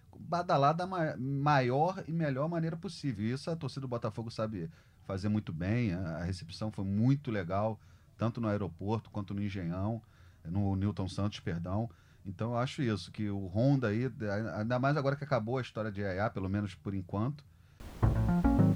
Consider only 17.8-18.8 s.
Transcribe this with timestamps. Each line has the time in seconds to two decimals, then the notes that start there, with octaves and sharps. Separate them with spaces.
18.03 G#1 C#2 A2
18.15 A#1 A2
18.28 F3
18.44 A#1 A#3 C#4
18.58 G#2 D#3 F#3 C4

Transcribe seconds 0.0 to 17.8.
badalar da ma- maior e melhor maneira possível. E Isso a torcida do Botafogo sabe fazer muito bem. A recepção foi muito legal, tanto no aeroporto quanto no Engenhão, no Newton Santos, perdão. Então eu acho isso, que o Honda aí, ainda mais agora que acabou a história de Yaya, pelo menos por enquanto,